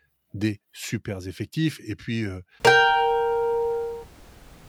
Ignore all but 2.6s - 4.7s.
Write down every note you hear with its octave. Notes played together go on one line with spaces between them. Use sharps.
A#4 G5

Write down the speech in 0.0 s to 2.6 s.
des super effectifs. Et puis euh,